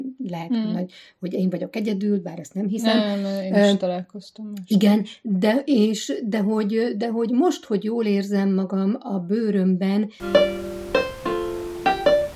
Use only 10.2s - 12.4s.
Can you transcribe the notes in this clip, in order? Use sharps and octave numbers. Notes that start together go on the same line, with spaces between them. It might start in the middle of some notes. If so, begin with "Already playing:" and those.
Already playing: G3 F4
D5
C5
A3 F4
G4
D5